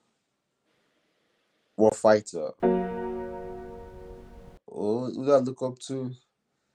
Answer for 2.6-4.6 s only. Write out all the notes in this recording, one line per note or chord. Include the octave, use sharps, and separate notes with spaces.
F#3 A#3